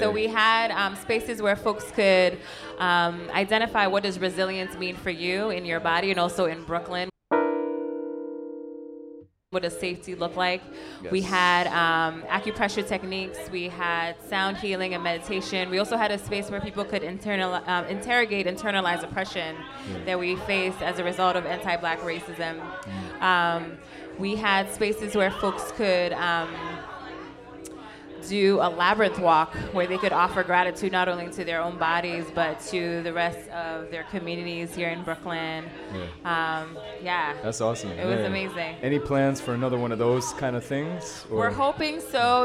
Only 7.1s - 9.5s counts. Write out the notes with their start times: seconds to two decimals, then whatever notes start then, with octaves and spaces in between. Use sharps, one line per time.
7.31 D4 E4 A#4 B4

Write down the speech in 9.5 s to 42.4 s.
what does safety look like. We had um, acupressure techniques. We had sound healing and meditation. We also had a space where people could internal, um, interrogate internalized oppression Yeah. that we face as a result of anti-black racism. Mm. We had spaces where folks could. Um, do a labyrinth walk where they could offer gratitude not only to their own bodies but to the rest of their communities here in Brooklyn. Um, yeah. That's awesome. It was amazing. Any plans for another one of those kind of things? or- We're hoping so.